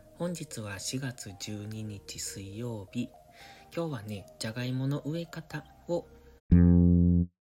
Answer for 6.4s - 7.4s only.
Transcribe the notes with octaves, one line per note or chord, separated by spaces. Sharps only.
F2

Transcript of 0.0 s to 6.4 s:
本日は4月12日水曜日。今日はね、じゃがいもの植え方を